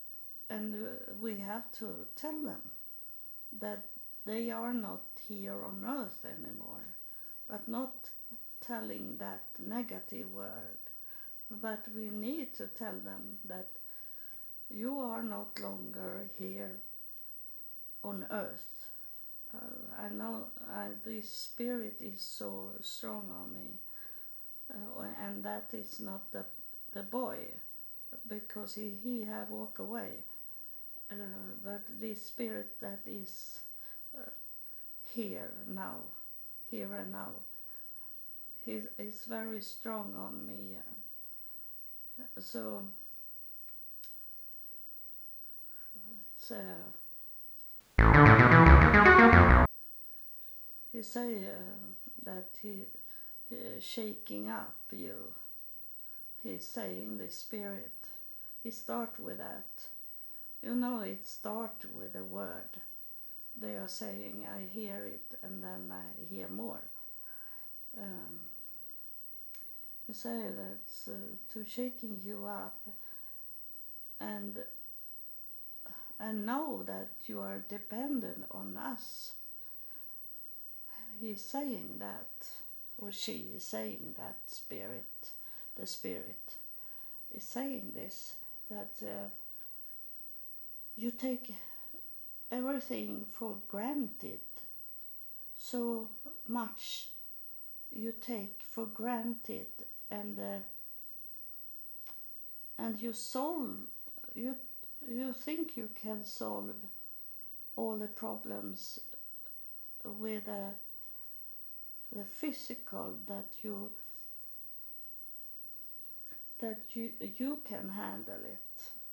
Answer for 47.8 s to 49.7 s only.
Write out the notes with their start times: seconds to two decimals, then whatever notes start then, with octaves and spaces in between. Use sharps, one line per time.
47.98 A1
48.14 D3
48.26 A2
48.39 B2
48.51 E3
48.66 C#2
48.81 D#2
48.94 G#3
49.05 F#4
49.18 A#3
49.32 F2
49.49 B1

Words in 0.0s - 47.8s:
and we have to tell them that they are not here on earth anymore, but not telling that negative word. But we need to tell them that you are not longer here on earth. Uh, I know I, this spirit is so strong on me, uh, and that is not the the boy, because he he have walked away uh, but this spirit that is uh, here now, here and now, he is very strong on me. So uh,